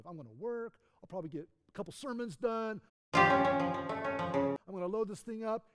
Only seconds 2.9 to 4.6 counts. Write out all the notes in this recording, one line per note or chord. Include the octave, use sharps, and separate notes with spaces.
F3 F4 G4
C#4
C#4
F3
F3
A3
C#4
F3
C#3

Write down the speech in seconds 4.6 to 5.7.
I'm going to load this thing up.